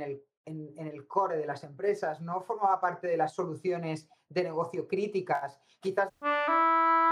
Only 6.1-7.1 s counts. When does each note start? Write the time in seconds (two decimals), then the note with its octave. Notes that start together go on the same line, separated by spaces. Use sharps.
6.24 D4
6.48 E4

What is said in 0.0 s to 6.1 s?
el en, el core de las empresas, no formaba parte de las soluciones de negocio críticas. Quizás